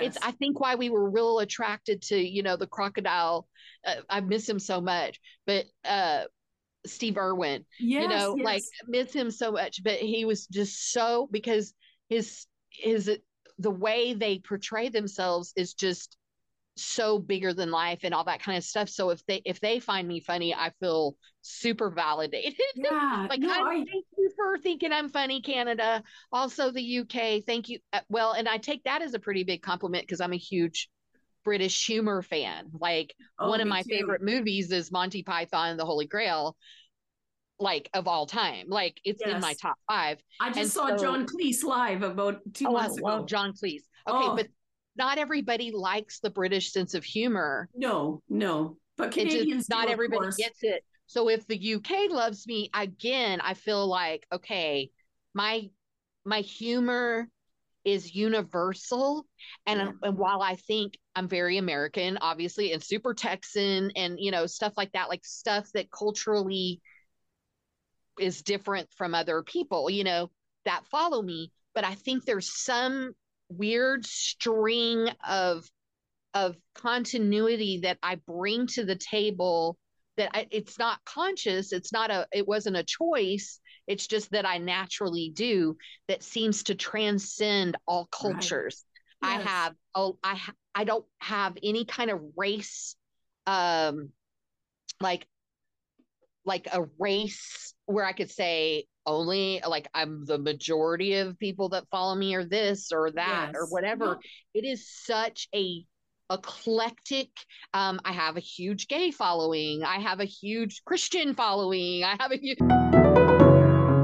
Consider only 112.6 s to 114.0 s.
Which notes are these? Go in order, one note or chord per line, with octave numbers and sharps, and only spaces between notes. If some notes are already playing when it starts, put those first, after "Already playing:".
Already playing: E2 B2 F#3
F#5
E2 D3 F#3 E5
D5
B4
B4
F#2 C#3 E3 C#5
C#3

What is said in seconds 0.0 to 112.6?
It's I think why we were real attracted to you know the crocodile. Uh, I miss him so much, but uh, Steve Irwin, yes, you know, yes. like miss him so much. But he was just so because his his the way they portray themselves is just so bigger than life and all that kind of stuff. So if they if they find me funny, I feel super validated. Yeah, like no, I, thank you for thinking I'm funny, Canada. Also the UK, thank you. Uh, well, and I take that as a pretty big compliment because I'm a huge British humor fan. Like oh, one of my too. favorite movies is Monty Python and the Holy Grail. Like of all time, like it's yes. in my top five. I just and saw so, John Cleese live about two oh, months I ago. John Cleese. Okay, oh. but not everybody likes the British sense of humor. No, no. But Canadians just, not everybody gets it. So if the UK loves me again, I feel like okay, my my humor is universal and, yeah. and while I think I'm very American, obviously, and super Texan and you know stuff like that, like stuff that culturally is different from other people, you know, that follow me, but I think there's some weird string of of continuity that I bring to the table that I, it's not conscious it's not a it wasn't a choice it's just that I naturally do that seems to transcend all cultures right. yes. I have oh I I don't have any kind of race um like like a race where I could say only like I'm the majority of people that follow me are this or that Yes. or whatever. No. It is such a eclectic um i have a huge gay following i have a huge christian following i have a